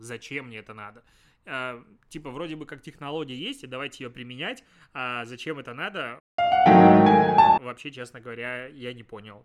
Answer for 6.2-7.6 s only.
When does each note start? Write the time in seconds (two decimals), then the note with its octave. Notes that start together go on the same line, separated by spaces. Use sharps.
6.38 F5
6.52 F#5
6.66 G#2 D#3 F#3 A3 G5
7.06 G#5
7.38 A5